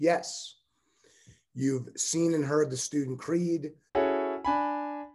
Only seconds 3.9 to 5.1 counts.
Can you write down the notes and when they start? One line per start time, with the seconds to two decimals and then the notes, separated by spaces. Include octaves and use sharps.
3.95 C#4 E4 F#4 G#4 A4 C#5
4.45 D4 G#5 B5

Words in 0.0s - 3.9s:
Yes. You've seen and heard the student creed.